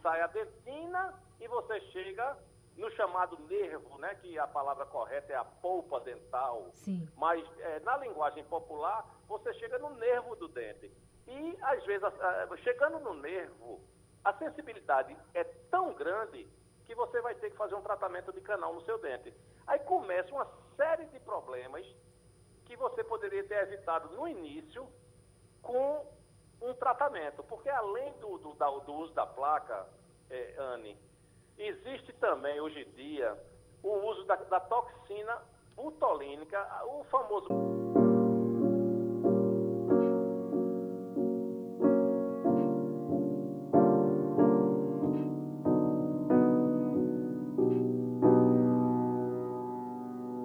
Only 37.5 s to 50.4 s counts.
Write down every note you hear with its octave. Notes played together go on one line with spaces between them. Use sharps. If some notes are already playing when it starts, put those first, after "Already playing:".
Already playing: A#2 G3 A#3 C#4 F4
A#2 G3 A#3 C#4 F4
A#2 G3 A#3 C#4 F4
A#2 G3 A#3 C#4 F4
F#3 A#3 C#4
F#3 A#3 C#4
F#3 A#3 C#4
F#3 A#3 C#4
D3 G3 A#3 C#4 F4
D3 G3 A#3 C#4 F4
D3 G3 A#3 C#4 F4
D3 G3 A#3 C#4 F4
D3 F#3 B3 D#4
D3 F#3 B3 D#4
D3 F#3 B3 D#4
D3 F#3 B3 D#4
B2 F#3 B3 D#4 G4
B2 F#3 B3 D#4 G4